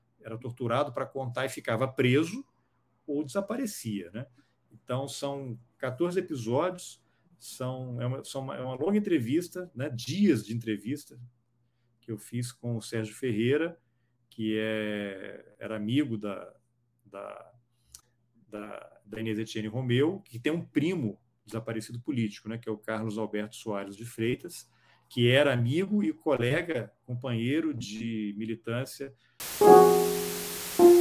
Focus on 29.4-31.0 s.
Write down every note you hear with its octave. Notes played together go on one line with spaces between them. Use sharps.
G#4
F3 C4 F#4
F4